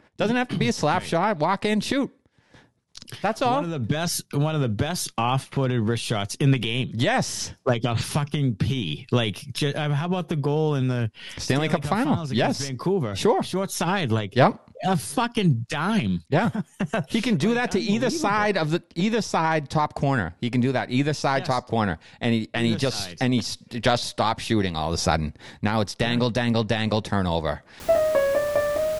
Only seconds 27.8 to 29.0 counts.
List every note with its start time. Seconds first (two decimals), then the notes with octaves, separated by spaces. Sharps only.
27.89 E5
27.95 D#5
28.15 C#5
28.35 D5
28.55 D5
28.76 D#5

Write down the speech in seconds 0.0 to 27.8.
Doesn't have to be a slap right. shot. Walk in, shoot. That's all. One of the best, one of the best off-footed wrist shots in the game. Yes, like a fucking pee. Like, just, uh, how about the goal in the Stanley, Stanley Cup, Cup, Finals? yes, Vancouver. Sure, short side. Like, yep. A fucking dime. Yeah, he can do that to either side of the either side top corner. He can do that either side Yes. top corner, and he and he just side. and he just stopped shooting all of a sudden. Now it's dangle, dangle, dangle, turnover,